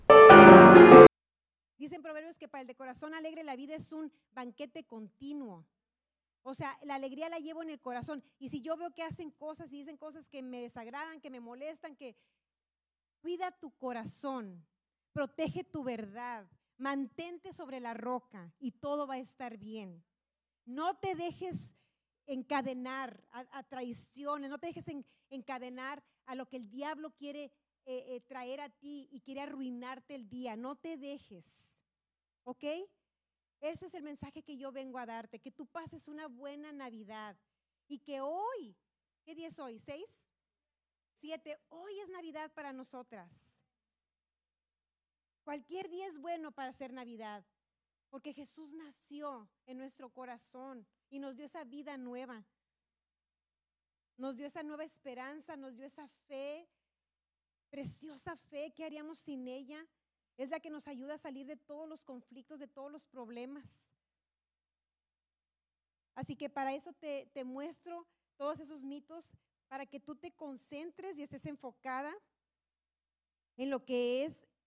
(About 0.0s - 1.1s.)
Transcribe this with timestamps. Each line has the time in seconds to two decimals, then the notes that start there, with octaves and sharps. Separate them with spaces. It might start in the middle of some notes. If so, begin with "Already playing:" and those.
0.10 A4 D5
0.29 C#2 D#3 F4 G4 G5 F#6
0.45 F#2 A#2 F#3 G3
0.74 F3 F4 G#4
0.91 D3 F3 C4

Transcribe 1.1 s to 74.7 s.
Dicen proverbios que para el de corazón alegre la vida es un banquete continuo. O sea, la alegría la llevo en el corazón. Y si yo veo que hacen cosas y dicen cosas que me desagradan, que me molestan, que cuida tu corazón, protege tu verdad, mantente sobre la roca y todo va a estar bien. No te dejes encadenar a, traiciones, no te dejes encadenar a lo que el diablo quiere eh, eh, traer a ti y quiere arruinarte el día. No te dejes. ¿Ok? Eso es el mensaje que yo vengo a darte, que tú pases una buena Navidad y que hoy, ¿qué día es hoy? ¿Seis? Siete. Hoy es Navidad para nosotras. Cualquier día es bueno para hacer Navidad, porque Jesús nació en nuestro corazón y nos dio esa vida nueva. Nos dio esa nueva esperanza, nos dio esa fe, preciosa fe que haríamos sin ella. Es la que nos ayuda a salir de todos los conflictos, de todos los problemas. Así que para eso te, te muestro todos esos mitos, para que tú te concentres y estés enfocada en lo que es